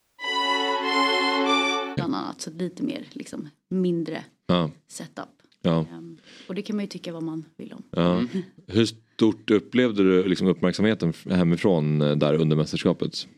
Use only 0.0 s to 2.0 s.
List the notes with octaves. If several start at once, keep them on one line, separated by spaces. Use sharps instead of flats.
C#4 F#4 A4 B5
C6
D6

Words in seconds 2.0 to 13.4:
Bland annat, så lite mer liksom mindre Ja, setup. Ja, Ehm, och det kan man ju tycka vad man vill om. ja. Hur stort upplevde du liksom uppmärksamheten hemifrån eh, där under mästerskapet?